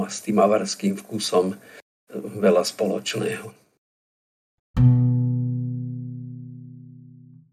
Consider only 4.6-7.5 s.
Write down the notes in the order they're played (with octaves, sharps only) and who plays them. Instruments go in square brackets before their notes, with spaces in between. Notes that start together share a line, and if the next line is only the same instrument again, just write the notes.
[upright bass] B2 D#3